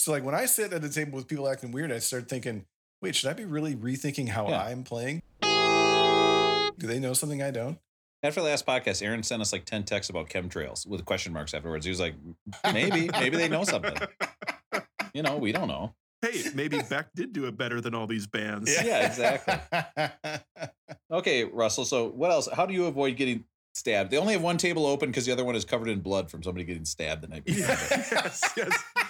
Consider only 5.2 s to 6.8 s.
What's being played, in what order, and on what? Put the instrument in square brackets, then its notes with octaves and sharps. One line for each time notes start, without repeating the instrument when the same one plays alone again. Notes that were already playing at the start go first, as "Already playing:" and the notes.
[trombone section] A2 E3 G4 [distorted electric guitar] G#4